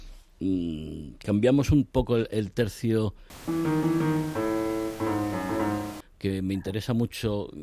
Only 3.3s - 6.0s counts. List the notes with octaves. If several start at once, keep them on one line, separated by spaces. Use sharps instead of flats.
E3
D#3
E3
D#3
A2
A2
G#2
F#2
A2
G#2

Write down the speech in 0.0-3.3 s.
mm, cambiamos un poco el, tercio